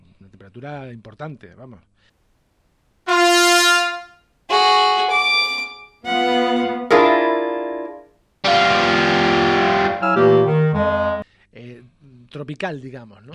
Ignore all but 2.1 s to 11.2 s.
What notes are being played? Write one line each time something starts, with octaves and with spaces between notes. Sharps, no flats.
F4
F#4 G#4
D6
B3 F4 F5 F#5
D4 E4 F4 G#4 A#4
G3 F4
F#3 E4 F5 G#5 E6 F6
A#2 E3 A3 A#3 G4
D#3
F2 G#3